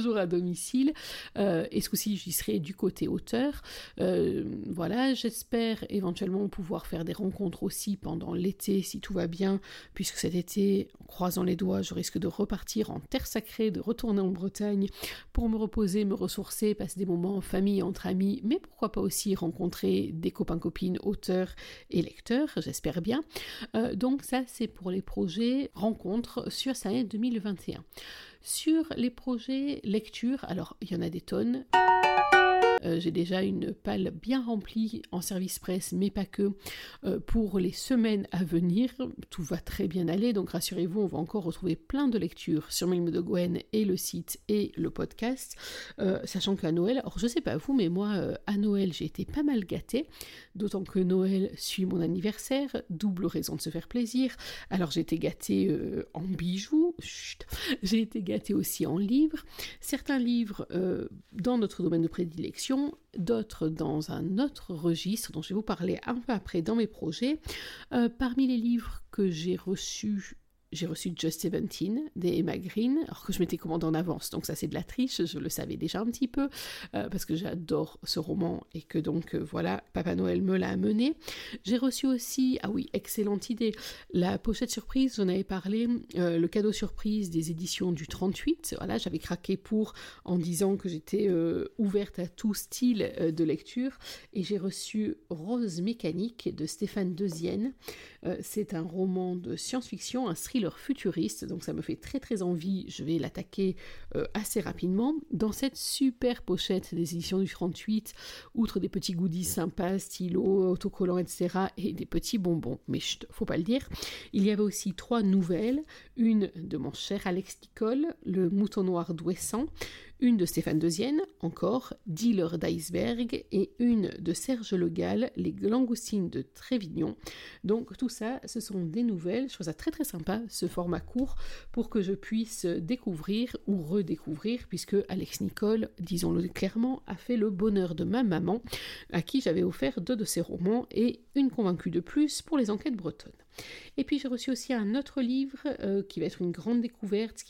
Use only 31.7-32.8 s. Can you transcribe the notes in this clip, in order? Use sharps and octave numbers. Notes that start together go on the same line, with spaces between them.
F#4 A#5
A#5
D5 A5
G#5
F#4 G5
A#4